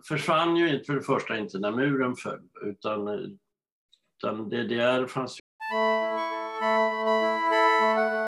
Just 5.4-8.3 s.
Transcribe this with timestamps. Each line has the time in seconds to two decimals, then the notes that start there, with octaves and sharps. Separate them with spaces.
5.61 A5
5.71 A3 B5
6.01 E4
6.17 C#6
6.31 A4
6.61 A3 B5
6.91 A3
7.06 B5
7.22 E4
7.51 A4 B5
7.81 A3
7.96 F#5
8.11 A3